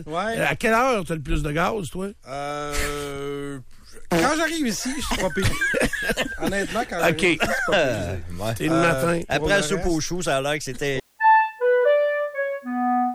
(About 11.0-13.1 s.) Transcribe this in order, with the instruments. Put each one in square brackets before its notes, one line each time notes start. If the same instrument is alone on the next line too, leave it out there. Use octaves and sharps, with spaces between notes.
[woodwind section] A5
B4
D5
C#5
B3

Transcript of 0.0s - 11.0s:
Ouais. euh, à quelle heure t'as le plus de gaz, toi? Euh, quand j'arrive ici, je suis pas pire. Honnêtement, quand j'arrive OK. ici, je suis pas Euh. C'est le Euh, matin. Après la le soupe aux choux, ça a l'air que c'était...